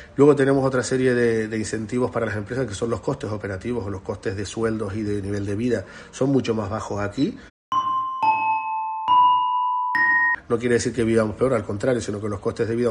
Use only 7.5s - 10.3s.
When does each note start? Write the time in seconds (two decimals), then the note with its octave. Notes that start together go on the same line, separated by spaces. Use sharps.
7.72 C6
8.23 A5
9.08 B5
9.95 A#6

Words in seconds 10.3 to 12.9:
No quiere decir que vivamos peor, al contrario, sino que los costes de vida a